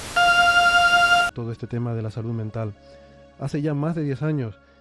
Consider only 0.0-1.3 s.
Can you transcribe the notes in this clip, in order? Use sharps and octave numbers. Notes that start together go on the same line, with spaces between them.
F5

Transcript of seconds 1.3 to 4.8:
todo este tema de la salud mental. Hace ya más de 10 años